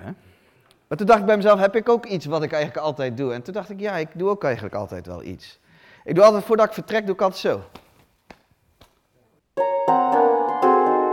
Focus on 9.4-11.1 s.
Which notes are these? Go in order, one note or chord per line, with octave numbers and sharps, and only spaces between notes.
C#5 A#5
C4 F#5 A#5
A#3 B3 D4 G#5
C6
C4 F#4 G#4 A4
D#4